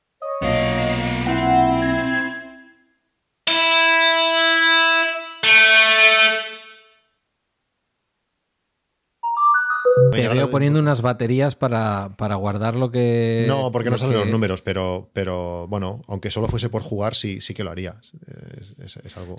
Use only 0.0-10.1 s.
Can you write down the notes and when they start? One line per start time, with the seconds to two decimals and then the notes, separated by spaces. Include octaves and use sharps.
0.22 C#5 D#5
0.42 B1 A#2 B3 F5
1.27 C4 E4 F#5
1.82 G#6
3.48 E4
5.44 A3
9.23 A#5
9.37 D6
9.54 F#6
9.70 D#6
9.85 B4
9.97 C3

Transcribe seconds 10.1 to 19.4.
te veo poniendo unas baterías para, para, guardar lo que... No, porque no salen los números, pero, pero bueno, aunque solo fuese por jugar, sí, sí que lo haría. Es, algo...